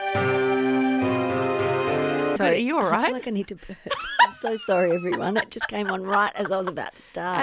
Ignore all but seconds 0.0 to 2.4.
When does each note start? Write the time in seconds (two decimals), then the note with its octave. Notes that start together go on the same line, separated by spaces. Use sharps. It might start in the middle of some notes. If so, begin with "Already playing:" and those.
Already playing: G4 D5 G5
0.15 C3
1.01 B2 C4 F4 G#4 C5 D#5
1.30 C3
1.59 C3
1.87 D3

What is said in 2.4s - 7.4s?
sorry. Are you all I feel like I need to burp. I'm so sorry, everyone. It just came on right as I was about to start.